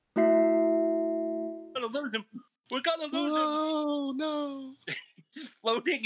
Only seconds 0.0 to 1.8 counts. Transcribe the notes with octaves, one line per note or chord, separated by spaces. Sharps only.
A3 E4 F#4 E5 C7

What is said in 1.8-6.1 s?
gonna lose him. We're gonna lose him." Oh no! Floating